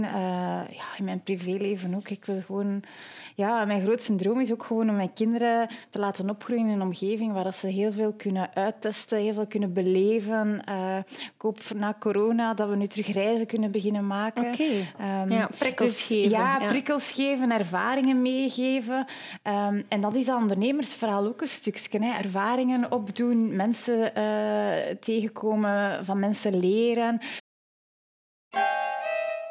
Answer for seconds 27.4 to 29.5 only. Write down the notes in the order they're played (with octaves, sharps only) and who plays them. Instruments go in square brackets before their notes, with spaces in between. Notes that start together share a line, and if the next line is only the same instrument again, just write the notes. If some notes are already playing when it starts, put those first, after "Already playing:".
[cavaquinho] C#5 G5 G#5 [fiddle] D#5 F5
[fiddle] D#5 E5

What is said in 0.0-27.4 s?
Uh, ja, in mijn privéleven ook. Ik wil gewoon ja, mijn grootste droom is ook gewoon om mijn kinderen te laten opgroeien in een omgeving waar ze heel veel kunnen uittesten, heel veel kunnen beleven. Uh, ik hoop na corona dat we nu terug reizen kunnen beginnen maken. Oké, ehm, ja, prikkels dus, geven. Ja, prikkels geven, ervaringen meegeven. Um, en dat is aan ondernemersverhaal ook een Hè. Ervaringen opdoen, mensen uh, tegenkomen, van mensen leren,